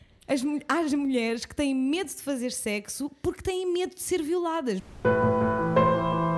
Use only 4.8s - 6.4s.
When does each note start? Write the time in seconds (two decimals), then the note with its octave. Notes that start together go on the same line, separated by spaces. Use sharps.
5.05 A2 B4
5.23 A2
5.41 A2
5.58 E3
5.76 A2 C5
5.94 E3
6.12 E3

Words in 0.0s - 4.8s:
As, às mulheres que têm medo de fazer sexo porque têm medo de ser violadas.